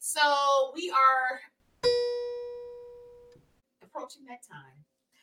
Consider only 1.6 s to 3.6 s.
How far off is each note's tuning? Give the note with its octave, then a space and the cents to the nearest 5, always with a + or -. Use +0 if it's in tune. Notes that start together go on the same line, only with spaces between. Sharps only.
B4 -35